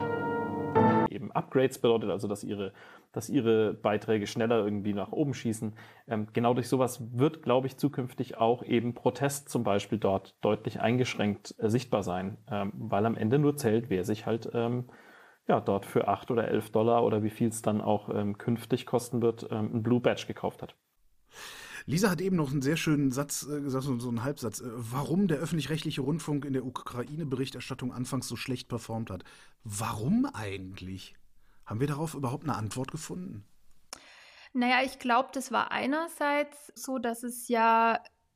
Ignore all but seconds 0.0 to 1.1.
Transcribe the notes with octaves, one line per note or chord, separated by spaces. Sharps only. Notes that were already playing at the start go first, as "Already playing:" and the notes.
Already playing: A1 G2 D3 A#4
B1 A2 E3 A4